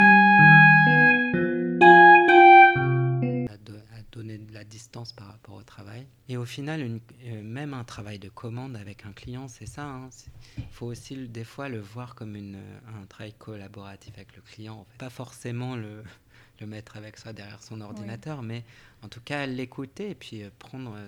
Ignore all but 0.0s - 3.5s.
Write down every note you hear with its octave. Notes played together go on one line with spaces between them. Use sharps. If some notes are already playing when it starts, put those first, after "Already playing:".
Already playing: G3 G#5
D#3
B3
F3
F4 G#5
F4 G5
C3
B3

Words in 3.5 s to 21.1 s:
à, donner de la distance par rapport au travail. Et au final, une, euh, même un travail de commande avec un client, c'est ça. Il hein, faut aussi des fois le voir comme une, un travail collaboratif avec le client. Pas forcément le, le mettre avec soi derrière son ordinateur, mais en tout cas l'écouter et puis euh, prendre